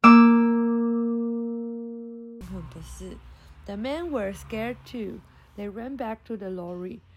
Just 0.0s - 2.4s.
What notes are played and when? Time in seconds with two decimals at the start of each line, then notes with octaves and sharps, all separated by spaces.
0.04 A#3 D6 E6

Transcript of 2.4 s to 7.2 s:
不是。The men were scared too. They ran back to the lorry.